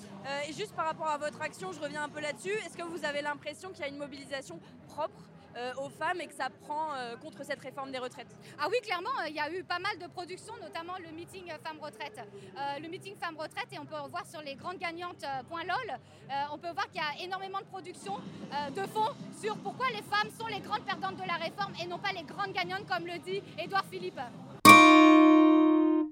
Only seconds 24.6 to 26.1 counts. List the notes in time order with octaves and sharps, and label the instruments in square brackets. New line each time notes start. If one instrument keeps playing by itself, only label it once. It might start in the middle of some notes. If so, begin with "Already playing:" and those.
[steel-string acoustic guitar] D#4 F4 [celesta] C#6 D6 D7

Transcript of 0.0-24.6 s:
Euh, et juste par rapport à votre action, je reviens un peu là-dessus. Est-ce que vous avez l'impression qu'il y a une mobilisation propre euh, aux femmes et que ça prend contre cette réforme des retraites Ah oui, clairement, euh, il y a eu pas mal de productions, notamment le meeting euh, Femmes Retraite. Euh, le meeting Femmes Retraite, et on peut voir sur les grandes gagnantes point .lol, euh, on peut voir qu'il y a énormément de productions euh, de fonds sur pourquoi les femmes sont les grandes perdantes de la réforme et non pas les grandes gagnantes, comme le dit Édouard Philippe.